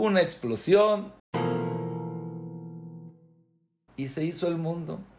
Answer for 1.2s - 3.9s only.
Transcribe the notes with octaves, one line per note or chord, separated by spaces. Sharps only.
B2 E3 F3 A3 A#3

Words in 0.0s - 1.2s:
una explosión